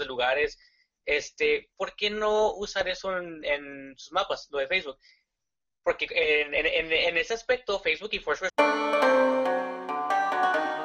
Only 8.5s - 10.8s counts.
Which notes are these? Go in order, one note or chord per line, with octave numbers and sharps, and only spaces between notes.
A3 D4 D5
D5
C3 C4 C5
F#3
D3
G3 G4
D3 F#3 F#4
F#4
D#3 D#4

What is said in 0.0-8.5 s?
de lugares. este, ¿por qué no usar eso en, sus mapas, lo de Facebook? Porque en, en, ese aspecto Facebook y Foursquare